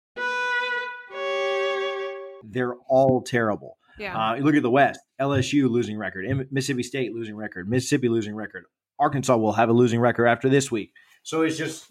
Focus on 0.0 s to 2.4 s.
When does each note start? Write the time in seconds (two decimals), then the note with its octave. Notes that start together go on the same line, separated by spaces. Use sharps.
0.18 B4
1.13 G4 C#5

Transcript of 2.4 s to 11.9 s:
they're all terrible. Yeah. Uh, you look at the West: LSU losing record, Mississippi State losing record, Mississippi losing record. Arkansas will have a losing record after this week. So it's just